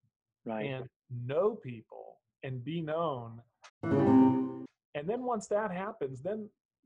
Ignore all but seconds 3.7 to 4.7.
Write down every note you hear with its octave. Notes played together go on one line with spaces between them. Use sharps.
E3
C#3
G3
C3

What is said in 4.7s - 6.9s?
and then once that happens then